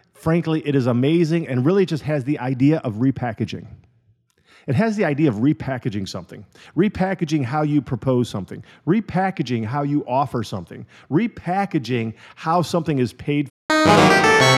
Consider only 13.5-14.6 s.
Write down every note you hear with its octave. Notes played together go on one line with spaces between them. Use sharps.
D#4
G2 E3 G#3
D#3 F#3 A#3
G4
A4
C3 C#6 B6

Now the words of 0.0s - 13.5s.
Frankly, it is amazing and really just has the idea of repackaging. It has the idea of repackaging something, repackaging how you propose something, repackaging how you offer something, repackaging how something is paid